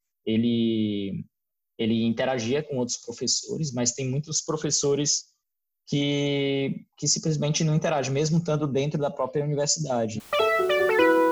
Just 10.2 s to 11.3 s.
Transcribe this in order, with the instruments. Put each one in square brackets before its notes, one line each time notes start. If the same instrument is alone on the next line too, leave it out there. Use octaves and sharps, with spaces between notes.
[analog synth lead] D5
[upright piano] A4 [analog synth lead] E5
[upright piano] F#4
[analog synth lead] D5
[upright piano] F#4
[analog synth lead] A4
[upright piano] E4 [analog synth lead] B4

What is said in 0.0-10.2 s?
ele ele interagia com outros professores, mas tem muitos professores que, que simplesmente não interagem, mesmo estando dentro da própria universidade.